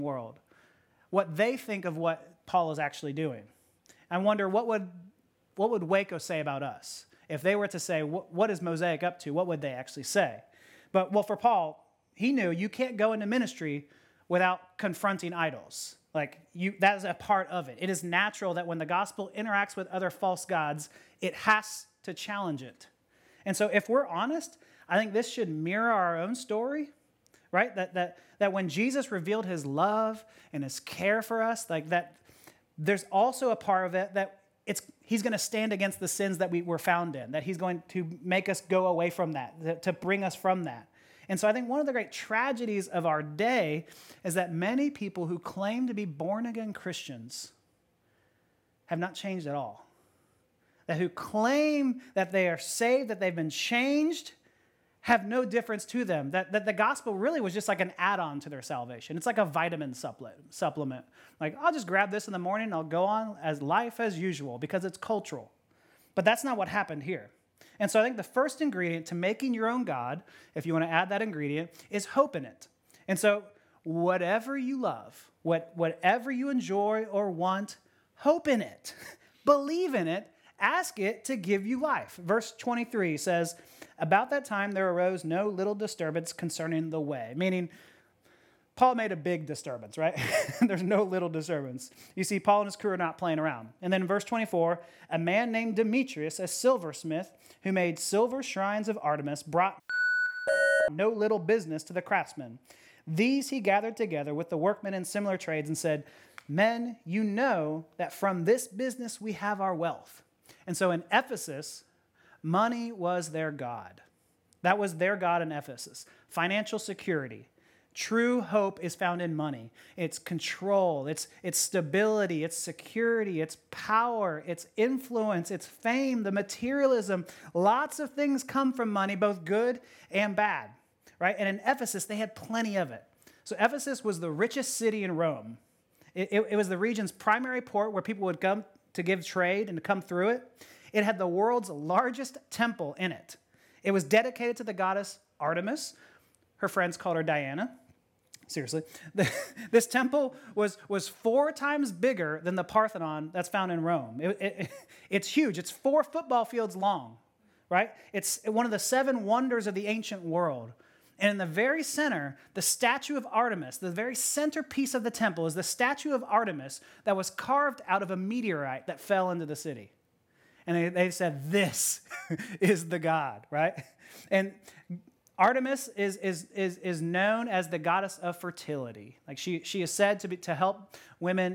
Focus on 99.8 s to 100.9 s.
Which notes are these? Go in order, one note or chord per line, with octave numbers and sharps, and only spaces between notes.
F#6
C#5 D#5 F#6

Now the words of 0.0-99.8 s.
world. What they think of what Paul is actually doing. I wonder what would, what would Waco say about us? If they were to say, what is Mosaic up to? What would they actually say? But, well, for Paul, he knew you can't go into ministry without confronting idols. Like you that is a part of it. It is natural that when the gospel interacts with other false gods, it has to challenge it. And so if we're honest, I think this should mirror our own story, right? That that that when Jesus revealed his love and his care for us, like that there's also a part of it that it's he's going to stand against the sins that we were found in, that he's going to make us go away from that, to bring us from that. And so I think one of the great tragedies of our day is that many people who claim to be born again Christians have not changed at all. That who claim that they are saved, that they've been changed, have no difference to them. That, that the gospel really was just like an add on to their salvation. It's like a vitamin supplement. Like, I'll just grab this in the morning I'll go on as life as usual because it's cultural. But that's not what happened here. And so I think the first ingredient to making your own God, if you want to add that ingredient, is hope in it. And so whatever you love, what, whatever you enjoy or want, hope in it. Believe in it. Ask it to give you life. Verse 23 says, About that time there arose no little disturbance concerning the way, meaning Paul made a big disturbance, right? There's no little disturbance. You see, Paul and his crew are not playing around. And then in verse 24, a man named Demetrius, a silversmith, who made silver shrines of Artemis, brought